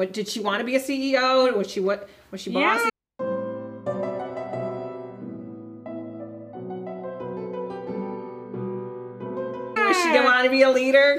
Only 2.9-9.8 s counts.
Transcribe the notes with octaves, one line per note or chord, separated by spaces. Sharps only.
A2 G3 C4 C5
B2 G3 C4 D5
E5
F#5
E5
B2 G3 C4 E5
A2 E3 B3
A2 E3 B3 E5
D5
B2 F#3 C4 F#5
F#5
E5
C5
B2 F#3 C4 B4
A4
B4
G4
B2 G3 B3 A4
B2 G3 B3
B2 A3 C4 B4
C5
B4